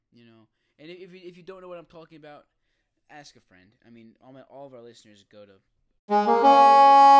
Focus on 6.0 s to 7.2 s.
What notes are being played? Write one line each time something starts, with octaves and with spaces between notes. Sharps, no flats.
G#3
A#3
C#4